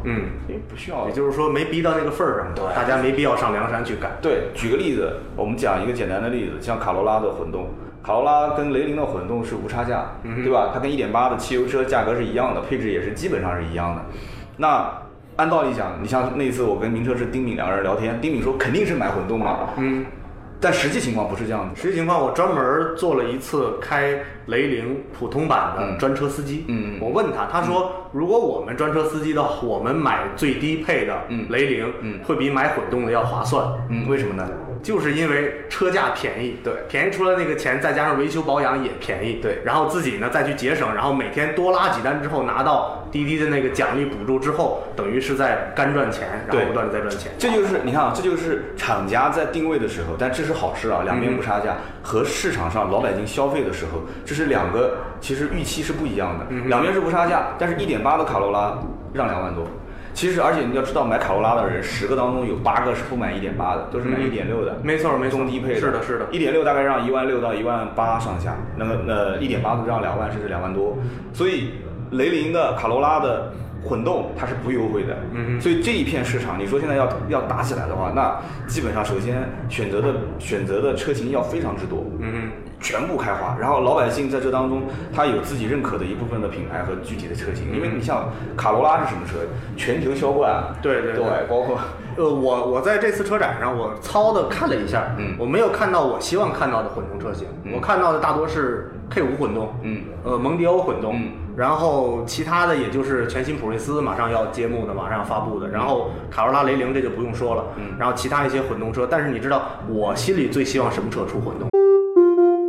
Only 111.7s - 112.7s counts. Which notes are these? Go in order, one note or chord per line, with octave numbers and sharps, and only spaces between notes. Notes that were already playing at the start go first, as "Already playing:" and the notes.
G4
F4
F4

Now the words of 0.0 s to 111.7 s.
嗯，因为不需要也。就是说没逼到那个份儿上，对大家没必要上梁山去赶。对，举个例子，我们讲一个简单的例子，像卡罗拉的混动，卡罗拉跟雷凌的混动是无差价，对吧？它跟1.8的汽油车价格是一样的，配置也是基本上是一样的。那按道理讲，你像那次我跟名车志丁敏两个人聊天，丁敏说肯定是买混动嘛，嗯，但实际情况不是这样的。实际情况，我专门做了一次开雷凌普通版的嗯专车司机。嗯我问他，他说，如果我们专车司机的话，我们买最低配的嗯雷凌，嗯会比买混动的要划算。嗯，为什么呢？就是因为车价便宜，对。便宜出了那个钱，再加上维修保养也便宜，对。然后自己呢再去节省，然后每天多拉几单之后拿到滴滴的那个奖励补助之后，等于是在干赚钱，然后不断的在赚钱。这就是你看啊，这就是厂家在定位的时候，但这是好事啊，两边不差价，和市场上老百姓消费的时候，这是两个其实预期是不一样的，两边是不差价，但是一点八的卡罗拉让两万多。其实，而且你要知道，买卡罗拉的人，十个当中有八个是不买一点八的，都是买一点六的。没错没错中低配的。是的是的一点六大概让一万六到一万八上下，那么呃一点八的让两万甚至两万多，所以雷凌的卡罗拉的混动它是不优惠的，嗯所以这一片市场，你说现在要要打起来的话，那基本上首先选择的选择的车型要非常之多，嗯全部开花，然后老百姓在这当中，他有自己认可的一部分的品牌和具体的车型，因为你像卡罗拉是什么车，全球销冠啊，对对对。对包括呃，我我在这次车展上，我糙的看了一下，嗯。我没有看到我希望看到的混动车型，我看到的大多是 K 五混动，嗯，呃，蒙迪欧混动，嗯然后其他的也就是全新普锐斯马上要揭幕的，马上要发布的，然后卡罗拉、雷凌这就不用说了，嗯。然后其他一些混动车，但是你知道我心里最希望什么车出混动？